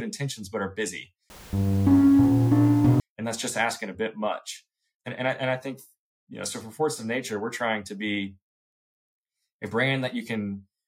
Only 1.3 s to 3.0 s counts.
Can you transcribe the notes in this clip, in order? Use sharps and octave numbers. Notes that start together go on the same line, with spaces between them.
G2
C#4
A#2
D4
B2